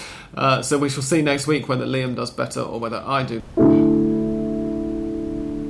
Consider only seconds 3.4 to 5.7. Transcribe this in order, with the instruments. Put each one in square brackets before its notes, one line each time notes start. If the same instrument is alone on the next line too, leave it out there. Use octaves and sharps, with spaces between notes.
[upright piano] D3 A3 E4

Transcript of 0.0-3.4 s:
uh, so we shall see next week whether Liam does better or whether I do